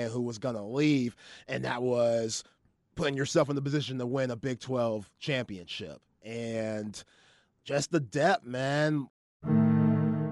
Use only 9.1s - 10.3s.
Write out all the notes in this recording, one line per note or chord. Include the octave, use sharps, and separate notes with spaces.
A2 D#3 A3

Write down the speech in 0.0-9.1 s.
and who was going to leave and that was putting yourself in the position to win a Big 12 championship. And just the depth, man.